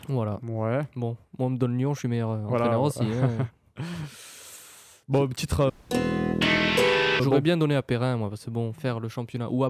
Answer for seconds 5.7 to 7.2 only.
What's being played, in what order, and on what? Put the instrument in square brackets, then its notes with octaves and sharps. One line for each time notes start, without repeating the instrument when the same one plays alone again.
[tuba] E1 [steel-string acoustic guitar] B3 C4
[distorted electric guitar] D#3 A3 [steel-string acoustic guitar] D#4
[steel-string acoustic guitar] G4 G#4 B4